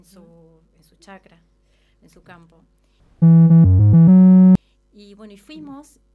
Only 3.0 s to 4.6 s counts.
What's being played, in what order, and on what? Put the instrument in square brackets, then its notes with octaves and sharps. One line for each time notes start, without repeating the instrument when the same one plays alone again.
[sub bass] E3
E3
F#2
G#2
E3
F#3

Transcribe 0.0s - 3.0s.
su, en su chacra, en su campo.